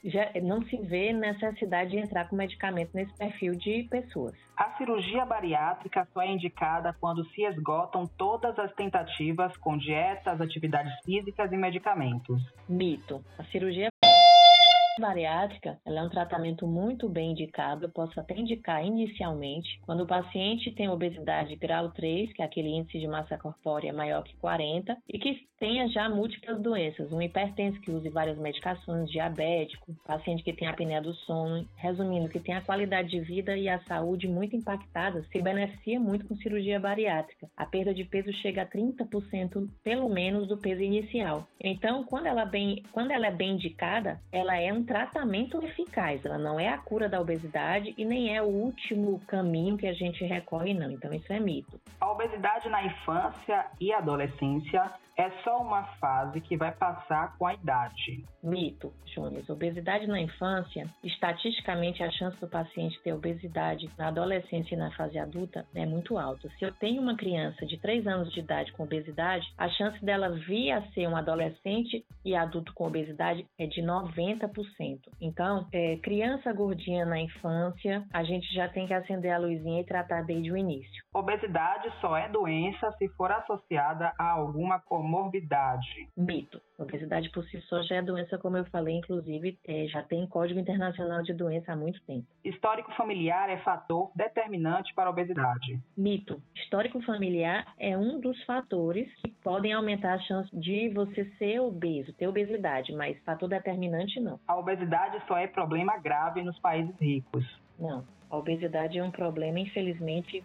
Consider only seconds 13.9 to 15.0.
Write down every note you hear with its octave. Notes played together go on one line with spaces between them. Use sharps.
F5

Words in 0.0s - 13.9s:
já não se vê necessidade de entrar com medicamento nesse perfil de pessoas. A cirurgia bariátrica só é indicada quando se esgotam todas as tentativas com dietas, atividades físicas e medicamentos. Mito. A cirurgia